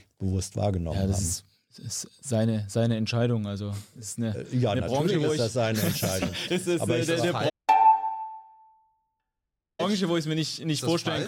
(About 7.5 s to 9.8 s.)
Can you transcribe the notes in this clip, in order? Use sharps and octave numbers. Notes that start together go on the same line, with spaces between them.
G5 A5